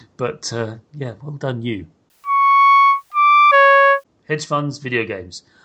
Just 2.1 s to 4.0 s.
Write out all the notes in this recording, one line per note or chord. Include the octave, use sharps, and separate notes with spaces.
C#6
D6
C#5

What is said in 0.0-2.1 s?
but uh, yeah, well done you.